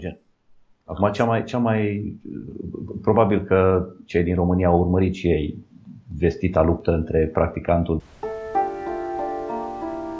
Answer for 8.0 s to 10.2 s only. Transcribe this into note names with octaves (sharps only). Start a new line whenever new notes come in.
A3 A4
D4 F4 G4
A3 F4
D4 F4
A#3
E4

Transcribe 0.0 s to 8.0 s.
gen. Acum, cea mai, cea mai, probabil că cei din România au urmărit și ei vestita luptă între practicantul